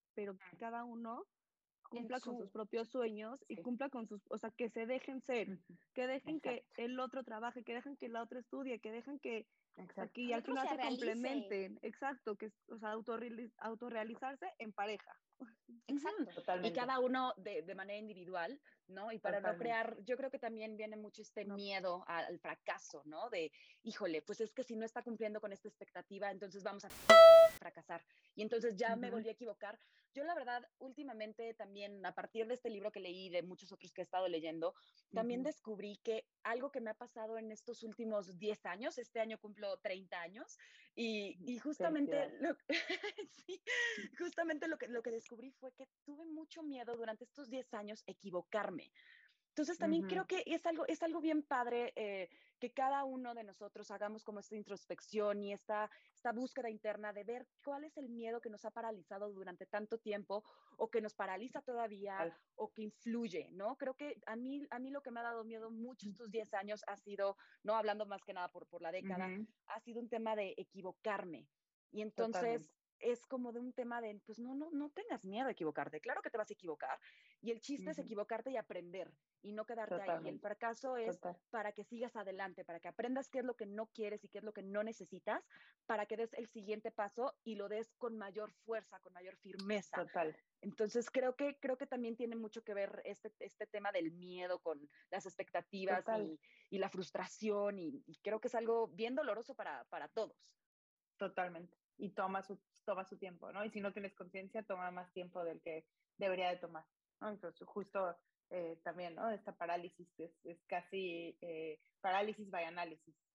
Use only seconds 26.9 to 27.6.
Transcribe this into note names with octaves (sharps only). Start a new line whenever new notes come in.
E5